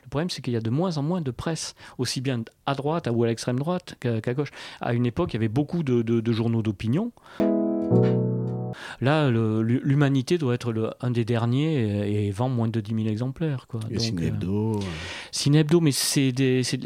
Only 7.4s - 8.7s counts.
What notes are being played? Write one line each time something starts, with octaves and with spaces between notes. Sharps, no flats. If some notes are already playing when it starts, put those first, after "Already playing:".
Already playing: G#3 B3 E4
B2 F#3 A3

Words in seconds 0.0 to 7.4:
Le problème, c'est qu'il y a de moins en moins de presse, aussi bien à droite ou à l'extrême droite qu'à gauche. À une époque, il y avait beaucoup de, de- de journaux d'opinion.